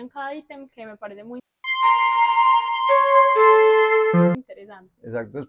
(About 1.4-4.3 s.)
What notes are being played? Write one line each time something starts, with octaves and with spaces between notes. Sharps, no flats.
C6
A#5
C#5
A4
F3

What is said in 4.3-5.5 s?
interesante. exacto, entonces